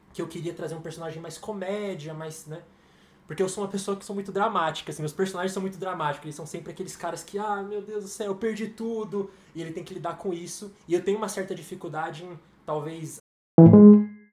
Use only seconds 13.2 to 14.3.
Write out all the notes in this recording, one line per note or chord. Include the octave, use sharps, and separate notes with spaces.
E3
A2
G#3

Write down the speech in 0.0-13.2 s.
que eu queria trazer um personagem mais comédia, mais, né? Porque eu sou uma pessoa que sou muito dramática, assim, meus personagens são muito dramáticos, eles são sempre aqueles caras que, ah, meu Deus do céu, eu perdi tudo, e ele tem que lidar com isso, e eu tenho uma certa dificuldade em, talvez,